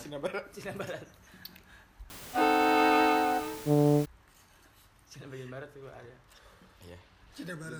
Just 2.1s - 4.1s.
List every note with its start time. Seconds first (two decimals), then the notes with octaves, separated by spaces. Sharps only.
2.35 C4 D#4 A4 F#5
3.67 D3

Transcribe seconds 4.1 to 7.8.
Cina bagian barat tuh ada. Iya Cina Barat.